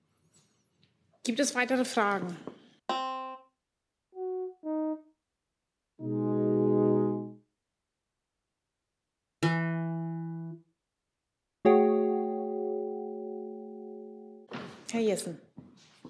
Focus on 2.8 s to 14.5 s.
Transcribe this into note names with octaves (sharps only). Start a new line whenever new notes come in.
C4
F#4
D#4
B2 G#3 D#4
E3
A3 F#4 G#4 C#5 F#5 G5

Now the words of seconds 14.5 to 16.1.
Herr Jessen.